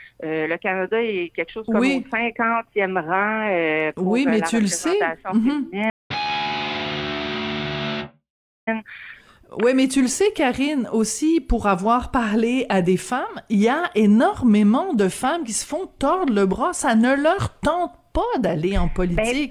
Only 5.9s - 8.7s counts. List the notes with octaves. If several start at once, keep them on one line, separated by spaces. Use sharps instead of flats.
D2 G#5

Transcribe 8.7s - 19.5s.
Oui, mais tu le sais, Karine, aussi, pour avoir parlé à des femmes, il y a énormément de femmes qui se font tordre le bras. Ça ne leur tente pas d'aller en Ben, politique.